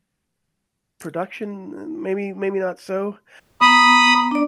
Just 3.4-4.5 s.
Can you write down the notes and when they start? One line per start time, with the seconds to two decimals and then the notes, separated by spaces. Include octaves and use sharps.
3.61 B3 A#5 B5 D#6
4.31 D4 D5